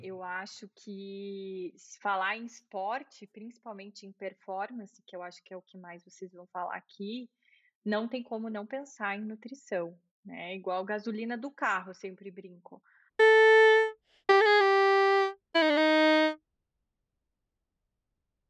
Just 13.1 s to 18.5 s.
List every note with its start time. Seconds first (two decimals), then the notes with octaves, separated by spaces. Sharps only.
13.20 A4
14.29 G4
14.41 A4
14.46 G#4
14.60 G4
15.55 E4
15.62 D#4
15.70 D4
15.77 D#4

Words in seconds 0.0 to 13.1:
Eu acho que se falar em esporte, principalmente em performance, que eu acho que é o que mais vocês vão falar aqui, não tem como não pensar em nutrição, né? Igual gasolina do carro, eu sempre brinco.